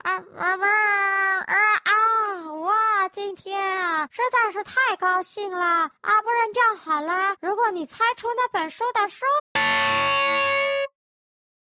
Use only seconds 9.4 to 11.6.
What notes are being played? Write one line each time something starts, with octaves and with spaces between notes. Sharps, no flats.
C#5 A5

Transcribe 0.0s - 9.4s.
啊，妈妈，啊啊，哇，今天啊，实在是太高兴了啊！不然这样好了，如果你猜出那本书的书